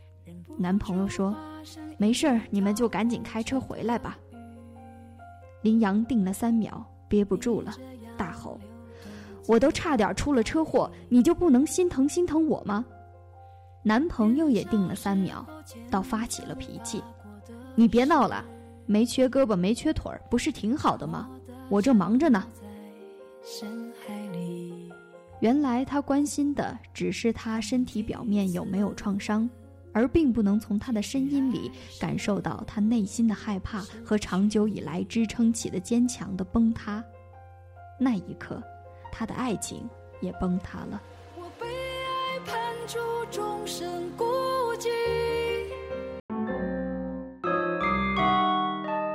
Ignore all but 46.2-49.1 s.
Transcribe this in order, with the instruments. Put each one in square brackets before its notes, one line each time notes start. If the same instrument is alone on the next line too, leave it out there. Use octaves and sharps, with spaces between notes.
[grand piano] A3 F#4
B1 C4 A6
[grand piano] F3 D#4 C5 [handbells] C#5 D#6 E6
[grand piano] C2 [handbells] D6 D#6 C7
[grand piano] D#3 G3 [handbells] E5 F#5 C#6
[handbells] D#5 A5